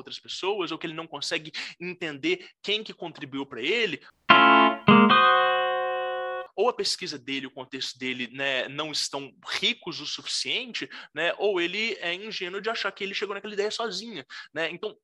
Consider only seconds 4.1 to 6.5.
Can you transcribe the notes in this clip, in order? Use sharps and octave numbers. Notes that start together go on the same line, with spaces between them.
A3 C#4 E4 F4
G#3 A#3
F#4 C5 D#6